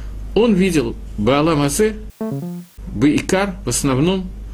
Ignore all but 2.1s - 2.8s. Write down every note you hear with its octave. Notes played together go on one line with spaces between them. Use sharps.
A3
C#3
F3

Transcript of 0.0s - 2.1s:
он видел Баала Мазе,